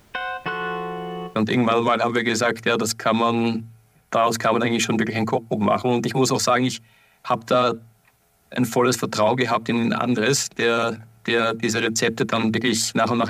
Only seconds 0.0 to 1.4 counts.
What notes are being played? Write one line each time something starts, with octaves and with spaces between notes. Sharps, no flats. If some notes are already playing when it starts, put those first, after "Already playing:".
C5 F#5
F3 F#4 A4 C6 F#6